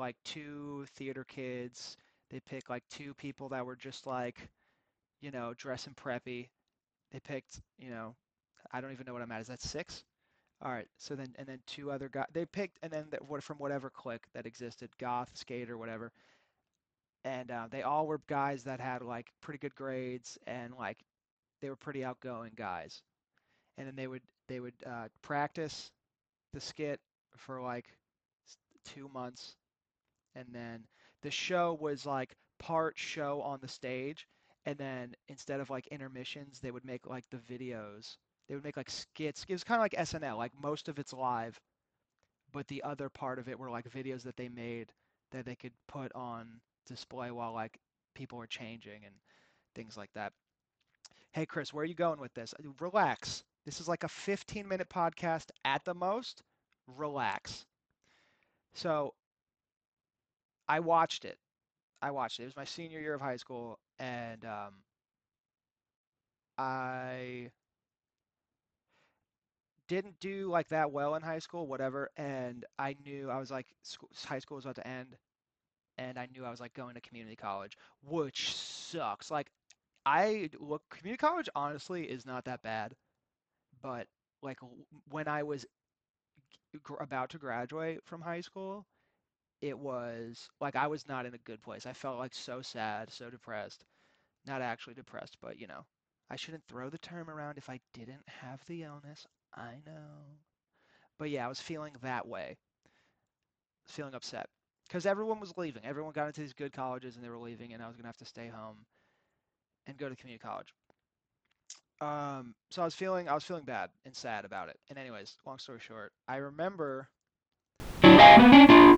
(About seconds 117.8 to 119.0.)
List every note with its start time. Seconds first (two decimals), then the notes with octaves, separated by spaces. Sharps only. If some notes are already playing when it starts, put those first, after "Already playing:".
118.04 F#3 D4 E4
118.18 G4 D#5 F5 G#5
118.37 A#3 B3
118.52 C#4 D4
118.69 D4 F4